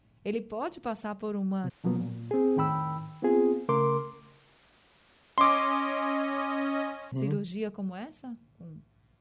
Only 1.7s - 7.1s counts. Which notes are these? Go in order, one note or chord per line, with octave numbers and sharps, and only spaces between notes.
B2 F3 F#3 A#3 B3
A#2
C4 G#4
F2 A2 D#3 G5 B5 E6
B3 C4 F4 G#4
C2 C#3 A3 A#4 C6 D6
C#4 D#5 C6 D6